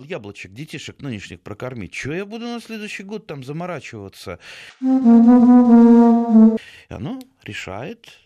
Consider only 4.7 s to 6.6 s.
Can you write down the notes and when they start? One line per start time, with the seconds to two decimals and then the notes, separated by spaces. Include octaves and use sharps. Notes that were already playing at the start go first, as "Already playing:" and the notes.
4.83 C4
5.03 A#3
5.25 B3
5.41 A#3
5.46 B3
5.66 A#3
6.30 A3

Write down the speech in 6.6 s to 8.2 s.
И оно решает